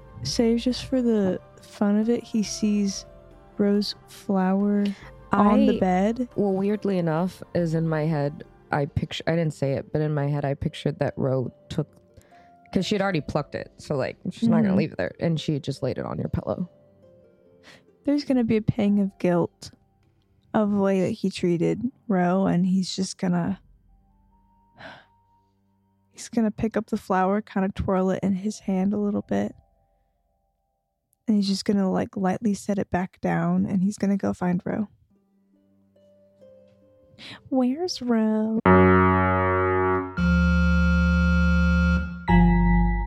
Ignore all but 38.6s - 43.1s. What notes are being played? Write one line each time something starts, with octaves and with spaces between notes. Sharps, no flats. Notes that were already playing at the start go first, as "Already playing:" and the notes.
F#2
D2 F3 F6
G1 F3 G#5 A#5 B6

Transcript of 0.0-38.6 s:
say just for the fun of it, he sees Ro's Flower on the bed. Well, weirdly enough, is in my head, I picture. I didn't say it, but in my head, I pictured that Ro took because she had already plucked it. So like, she's not Mhm. gonna leave it there, and she just laid it on your pillow. there's gonna be a pang of guilt of the way that he treated Ro, and he's just gonna he's gonna pick up the flower, kind of twirl it in his hand a little bit, and he's just gonna like lightly set it back down, and he's gonna go find Ro. Where's Ro?